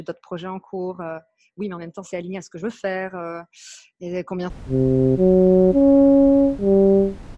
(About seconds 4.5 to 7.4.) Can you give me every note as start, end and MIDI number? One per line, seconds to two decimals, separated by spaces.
4.69 5.16 48
5.18 5.73 54
5.74 6.51 61
6.61 7.08 55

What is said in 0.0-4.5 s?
d'autres projets en cours. Euh, oui, mais en même temps, c'est aligné à ce que je veux faire. Euh, et combien